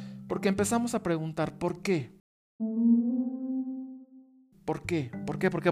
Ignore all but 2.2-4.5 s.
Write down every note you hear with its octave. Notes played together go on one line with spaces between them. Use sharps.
A3
A#3
B3
C4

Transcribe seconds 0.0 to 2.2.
Porque empezamos a preguntar, ¿por qué?